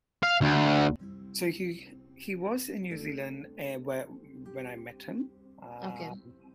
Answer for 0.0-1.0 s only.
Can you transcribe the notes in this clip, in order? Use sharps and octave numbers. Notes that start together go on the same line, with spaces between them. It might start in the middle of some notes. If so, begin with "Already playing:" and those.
F5
D2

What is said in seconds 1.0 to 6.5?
so he he was in New Zealand uh, where, when I met him. Um, okay.